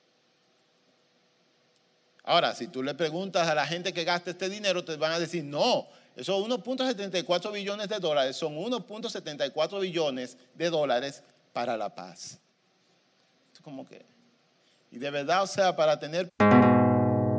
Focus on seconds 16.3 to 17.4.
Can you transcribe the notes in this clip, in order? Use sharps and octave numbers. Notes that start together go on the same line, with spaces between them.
G#2
B2
B2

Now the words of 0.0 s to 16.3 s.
Ahora, si tú le preguntas a la gente que gasta este dinero, te van a decir, no, esos 1.74 billones de dólares son 1.74 billones de dólares para la paz. Es como que y de verdad, o sea, para tener